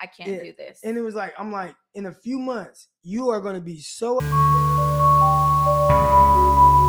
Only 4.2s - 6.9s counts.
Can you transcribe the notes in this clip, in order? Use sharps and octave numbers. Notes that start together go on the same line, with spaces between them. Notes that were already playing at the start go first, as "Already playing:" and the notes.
Already playing: D2 D3
C#6
B4
D5
C#6
G5
C#6
D5
C#2 C#3 B5
B5
F#4
B5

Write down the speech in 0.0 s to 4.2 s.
I can't yeah. do this. And it was like, I'm like, in a few months, you are gonna be so